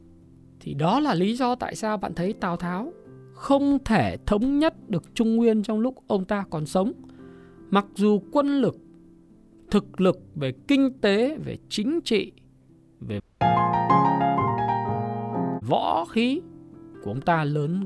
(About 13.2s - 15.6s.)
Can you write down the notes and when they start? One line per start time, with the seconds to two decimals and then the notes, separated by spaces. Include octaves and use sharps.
13.41 A#2 F3 G#3 F5 G#5
13.57 G#5 C6
13.73 G5 A#5
13.89 C#3 F3 G#3 G#5 C6
14.05 G5 A#5
14.21 F5 G#5
14.37 A#2 G3 C6
14.47 A#5
14.58 G#5
14.68 G5 A#5
14.85 A#2 G#3
15.33 C3 F3 G#3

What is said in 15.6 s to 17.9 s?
võ khí của ông ta lớn